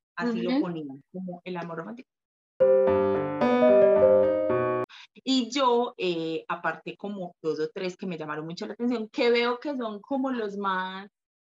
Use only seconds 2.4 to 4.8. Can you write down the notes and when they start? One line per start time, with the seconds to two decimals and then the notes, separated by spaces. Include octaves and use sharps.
2.60 G3 C5
2.87 G2
3.15 D3
3.41 B3 D5
3.62 D#5
3.69 G3
3.82 D5
3.96 G2
4.02 C5
4.23 D#4
4.49 B2